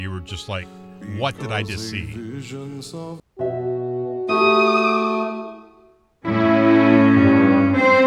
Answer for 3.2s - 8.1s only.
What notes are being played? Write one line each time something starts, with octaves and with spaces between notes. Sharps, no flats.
B2 F#4 E5
A3 E4 G4 G#4 D#6
A2 C#4 E4
G2
C4 C5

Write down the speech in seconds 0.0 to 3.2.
you were just like, what did I just see?